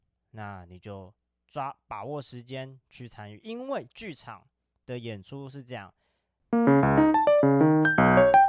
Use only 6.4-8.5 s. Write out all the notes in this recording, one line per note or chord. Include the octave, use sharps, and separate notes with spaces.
A#3
C#3
C#2
D#4
A5
D5
C#3
D#3
G6
B1
C#5
G5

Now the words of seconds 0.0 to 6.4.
那你就抓把握时间去参与，因为剧场的演出是这样，